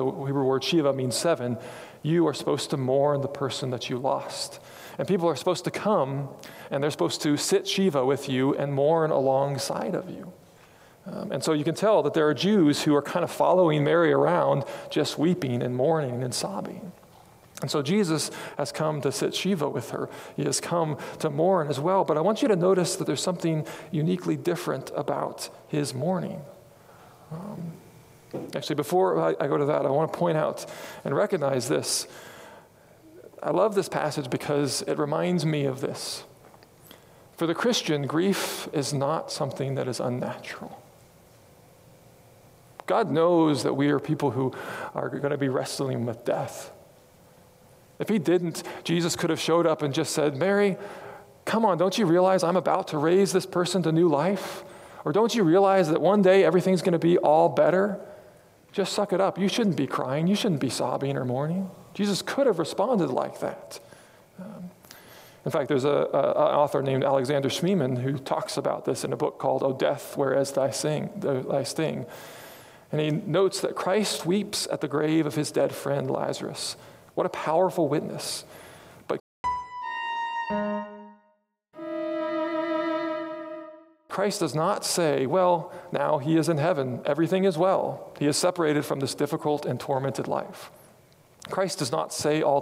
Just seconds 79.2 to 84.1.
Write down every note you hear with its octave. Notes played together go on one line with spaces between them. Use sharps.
B5
A#5
G#3
E4 D#5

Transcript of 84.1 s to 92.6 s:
Christ does not say, well, now he is in heaven, everything is well. He is separated from this difficult and tormented life. Christ does not say all